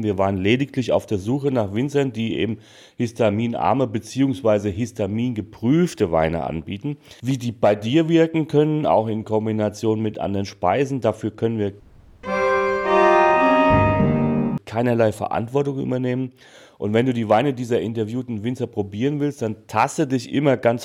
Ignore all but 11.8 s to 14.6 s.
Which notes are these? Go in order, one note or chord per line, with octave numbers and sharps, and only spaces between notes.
G3 C5
F#3 F4 G4 D#5 A#5
C4 C#4
D2 G2 D#3
D3 G3 A#3